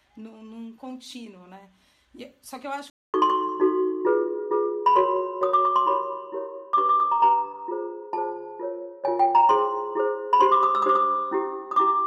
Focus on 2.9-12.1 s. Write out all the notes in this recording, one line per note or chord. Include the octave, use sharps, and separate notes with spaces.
D#4 F#4 A4 C#6
C6
C#6
D#4 F#4 A4
F4 G#4 B4
F4 G#4 B4
B5
F#4 A#4 C#5 C6
F#4 A#4 C#5 D#6
D6
C#6
C6
E4 G4 A#4 C#5 B5
E4 G4 A#4 C#5
D6
D4 G4 B4 C#6
D6
D#6
A#5
D4 G4 B4 A#5
F4 G#4 C5
F4 G#4 C5 A5
F4 A#4 C#5
F4 A#4 C#5 G#5
G5
A#5
E4 G#4 C5 C6
E4 G#4 C5
B5
D4 G4 C5 C6
D6
D#6
E6
D#6
D4 G4 C5 D6
D#6
C#4 E4 G4
D#6
C#4 E4 G4 D6